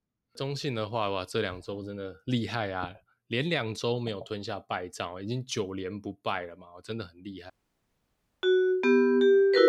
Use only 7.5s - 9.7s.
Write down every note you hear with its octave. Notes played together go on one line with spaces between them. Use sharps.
F#4
B3 G4
G4
E4 F#4 A#4 B4